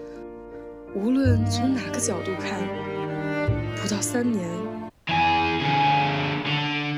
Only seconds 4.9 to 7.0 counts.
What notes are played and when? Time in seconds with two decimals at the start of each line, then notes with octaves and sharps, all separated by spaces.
5.09 E3 G#4
5.60 D3 G#4
6.46 D3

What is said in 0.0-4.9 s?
无论从哪个角度看，不到三年，